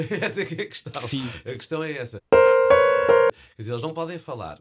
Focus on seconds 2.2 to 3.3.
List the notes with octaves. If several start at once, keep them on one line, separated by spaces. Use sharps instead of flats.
A#4 C5
B4 C#5
A#4 C5